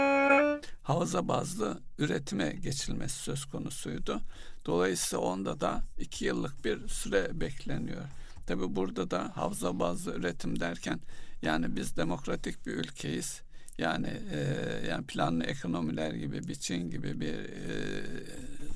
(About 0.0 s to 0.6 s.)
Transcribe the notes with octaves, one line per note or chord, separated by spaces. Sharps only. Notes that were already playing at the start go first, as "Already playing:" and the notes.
Already playing: C#4
C#4
D4